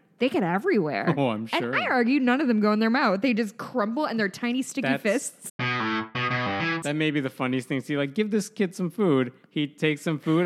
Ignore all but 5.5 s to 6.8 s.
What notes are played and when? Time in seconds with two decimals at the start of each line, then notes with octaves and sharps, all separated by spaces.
5.60 B2
5.80 A2
6.15 B2
6.31 B2
6.46 G2
6.60 E3